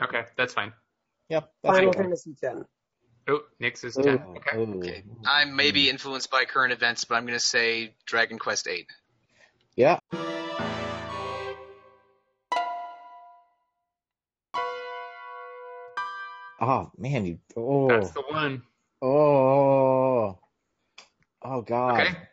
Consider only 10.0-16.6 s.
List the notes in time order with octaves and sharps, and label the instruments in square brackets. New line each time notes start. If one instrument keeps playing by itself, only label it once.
[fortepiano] E3 [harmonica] A#4 [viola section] D5 [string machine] E5 B5 A6
[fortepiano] E2 A2 [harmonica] F#3 G#3
[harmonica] D#4 B5 C#6 [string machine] G4 C5
[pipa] F5 B5
[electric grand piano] B4 F5 B5 C#6
B5 D6 G6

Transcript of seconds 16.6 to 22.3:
Oh man, you. Oh. That's the one. Oh. Oh god. Okay.